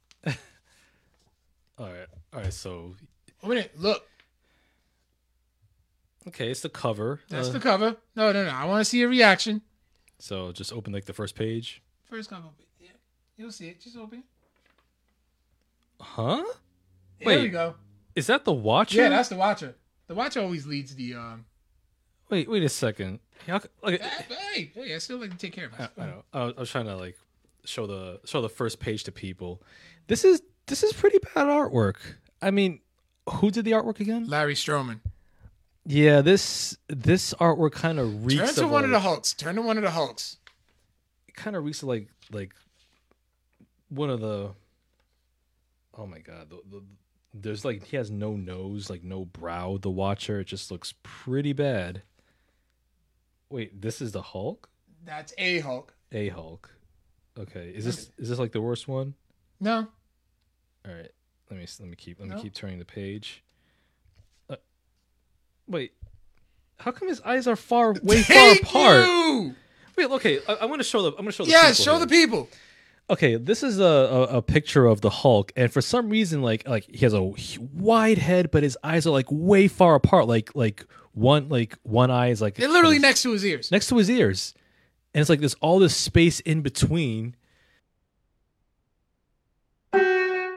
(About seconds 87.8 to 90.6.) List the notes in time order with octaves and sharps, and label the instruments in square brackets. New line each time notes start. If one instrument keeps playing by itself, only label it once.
[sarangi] F#4 [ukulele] G4